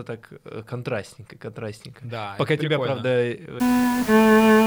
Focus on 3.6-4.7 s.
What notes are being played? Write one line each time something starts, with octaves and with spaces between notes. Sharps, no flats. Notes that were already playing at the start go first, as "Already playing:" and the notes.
Already playing: B3
A3